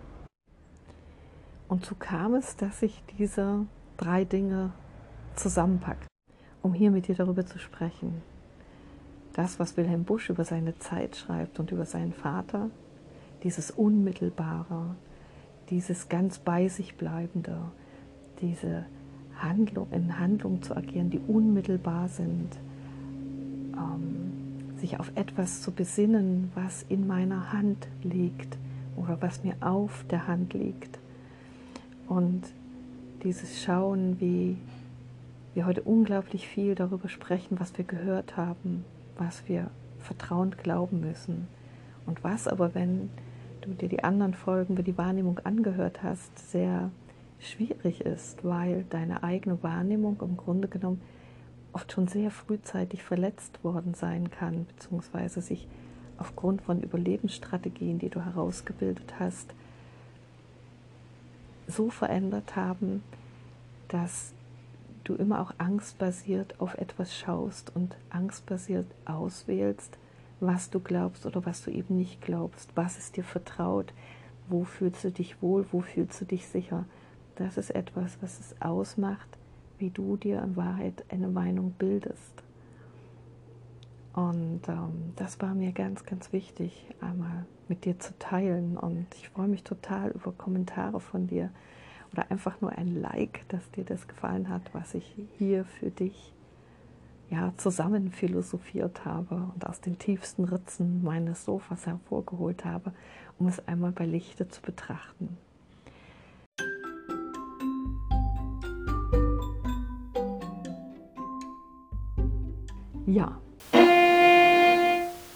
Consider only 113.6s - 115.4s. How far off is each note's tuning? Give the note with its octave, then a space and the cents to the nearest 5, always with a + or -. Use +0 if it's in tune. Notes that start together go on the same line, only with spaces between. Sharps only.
F4 +5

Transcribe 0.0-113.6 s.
Und so kam es, dass ich diese drei Dinge zusammenpacke. um hier mit dir darüber zu sprechen. Das, was Wilhelm Busch über seine Zeit schreibt und über seinen Vater, dieses Unmittelbare, dieses ganz bei sich Bleibende, diese Handlung, in Handlungen zu agieren, die unmittelbar sind, ähm, sich auf etwas zu besinnen, was in meiner Hand liegt oder was mir auf der Hand liegt. Und dieses Schauen, wie wir heute unglaublich viel darüber sprechen, was wir gehört haben, was wir vertrauend glauben müssen. Und was aber, wenn du dir die anderen Folgen über die Wahrnehmung angehört hast, sehr schwierig ist, weil deine eigene Wahrnehmung im Grunde genommen oft schon sehr frühzeitig verletzt worden sein kann, beziehungsweise sich aufgrund von Überlebensstrategien, die du herausgebildet hast, so verändert haben, dass du immer auch angstbasiert auf etwas schaust und angstbasiert auswählst, was du glaubst oder was du eben nicht glaubst, was ist dir vertraut, wo fühlst du dich wohl, wo fühlst du dich sicher. Das ist etwas, was es ausmacht, wie du dir in Wahrheit eine Meinung bildest. Und ähm, das war mir ganz, ganz wichtig, einmal mit dir zu teilen. Und ich freue mich total über Kommentare von dir oder einfach nur ein Like, dass dir das gefallen hat, was ich hier für dich ja, zusammen philosophiert habe und aus den tiefsten Ritzen meines Sofas hervorgeholt habe, um es einmal bei Lichte zu betrachten. Ja,